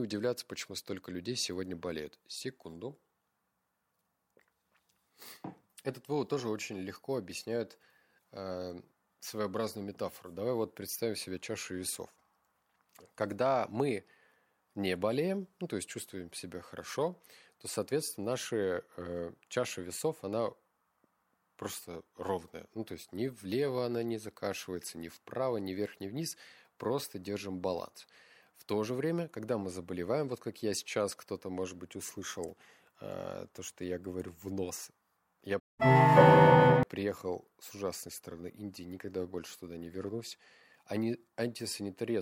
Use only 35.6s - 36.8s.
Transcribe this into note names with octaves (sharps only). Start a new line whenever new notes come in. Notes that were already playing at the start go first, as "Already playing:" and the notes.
C3 D#3 E5 A5
F#1 B3 C#5 A#5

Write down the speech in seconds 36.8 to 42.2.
приехал с ужасной стороны Индии, никогда больше туда не вернусь. Ани, антисанитария